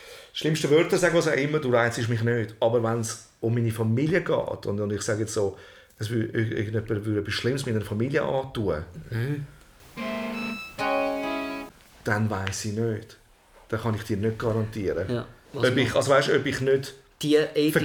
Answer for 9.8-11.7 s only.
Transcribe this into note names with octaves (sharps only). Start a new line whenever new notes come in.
G#3 A#3 C5 E5
E6
G#3 C#4 F#4 C#5 G5
E4 G#4